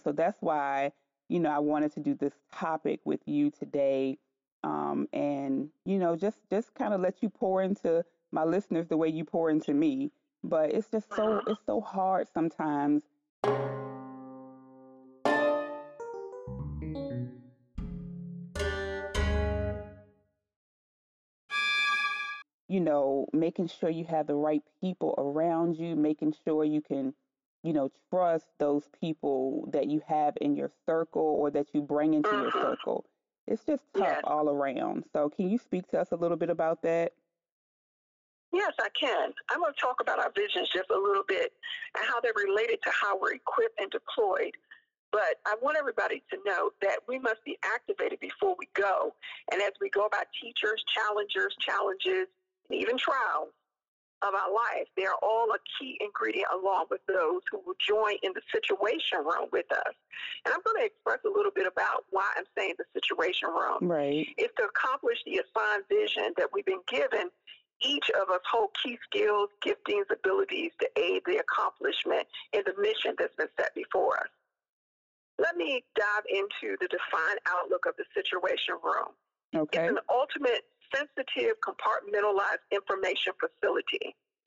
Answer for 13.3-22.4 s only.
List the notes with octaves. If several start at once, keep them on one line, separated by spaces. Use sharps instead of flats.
C3 G#3 C#4
D3 D4 F4 D5 D#5 A5
A#4
G4
B4
C2
D2
D#3
C#4
B2
C#3 F3
D#2 G3 D4
D2 G2 G#3 C#4 B4
G#5 D6